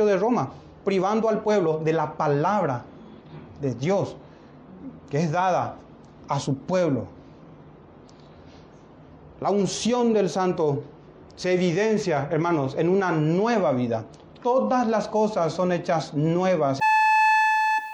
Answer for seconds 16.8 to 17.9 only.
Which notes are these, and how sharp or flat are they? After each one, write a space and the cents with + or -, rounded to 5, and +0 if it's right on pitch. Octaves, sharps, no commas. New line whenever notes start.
A5 -20